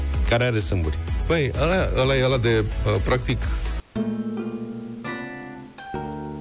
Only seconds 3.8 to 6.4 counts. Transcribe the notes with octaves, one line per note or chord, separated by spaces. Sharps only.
A#2 G#3 A3 G6
B2 F4 G4
C#2 C3 D4 F4 F#5 B5
G5
D2 F#4 A#4